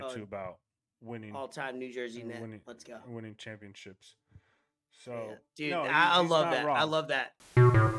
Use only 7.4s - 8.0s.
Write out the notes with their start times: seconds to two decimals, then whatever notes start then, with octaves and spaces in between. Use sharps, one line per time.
7.57 B2
7.74 A2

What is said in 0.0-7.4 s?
Oh, two about winning, all-time New Jersey net. winning, Let's go. winning championships. So, Yeah. Dude, no, I, I love that. I love that.